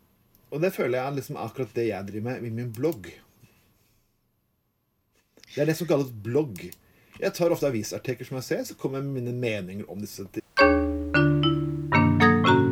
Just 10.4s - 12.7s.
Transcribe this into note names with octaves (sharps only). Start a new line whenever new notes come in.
D#2 D4 G#4 C#5 C#6 G6
D3 D4 F4
E4
G2 C3 D#3 A#3 D4
F#3 A#3 A4 D#6 G#6 A#6
A2 C3 C#4 F#4 A#5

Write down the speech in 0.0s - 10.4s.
og det føler jeg er liksom akkurat det jeg driver med i min blogg. Det er det som kalles blogg. Jeg tar ofte avisartikler som jeg ser, så kommer jeg med mine meninger om disse